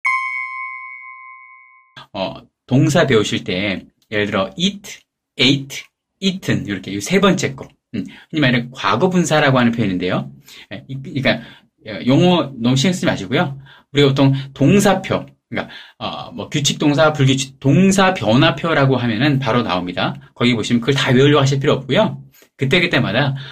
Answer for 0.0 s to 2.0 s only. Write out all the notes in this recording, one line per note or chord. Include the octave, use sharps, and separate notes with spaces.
C6 C7 C#7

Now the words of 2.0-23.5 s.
어, 동사 배우실 때 예를 들어 eat, ate, eaten 이렇게 세 번째 거. 음, 흔히 말하는 과거 분사라고 하는 표현인데요. 예, 그러니까 예, 용어 너무 신경 쓰지 마시고요. 우리가 보통 동사표, 그러니까 어, 뭐 규칙 동사, 불규칙 동사 변화표라고 하면은 바로 나옵니다. 거기 보시면 그걸 다 외우려고 하실 필요 없고요. 그때그때마다